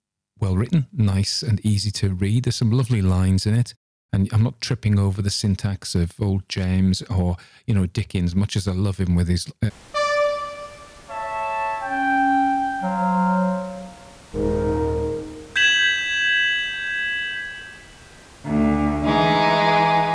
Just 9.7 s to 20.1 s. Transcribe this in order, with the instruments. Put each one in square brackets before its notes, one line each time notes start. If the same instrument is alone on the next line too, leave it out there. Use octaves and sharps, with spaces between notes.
[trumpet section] D5
C#5 E5 A5
[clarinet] C#4 [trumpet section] G5
[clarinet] F#3 [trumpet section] C5 F5
[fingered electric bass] D#1 [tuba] G#2 [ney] D#4 [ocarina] A#4
[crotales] G6 G#6 B6 E7 F#7
[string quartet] D2
E3 G#3 D#4